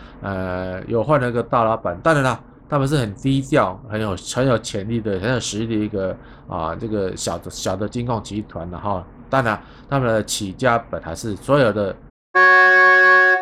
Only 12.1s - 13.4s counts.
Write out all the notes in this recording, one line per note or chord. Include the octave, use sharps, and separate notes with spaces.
F#4 C#5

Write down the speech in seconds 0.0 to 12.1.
呃，有换了一个大老板。当然啦，他们是很低调、很有很有潜力的、很有实力的一个啊这个小的小的金控集团的哈。当然，他们的起家本还是所有的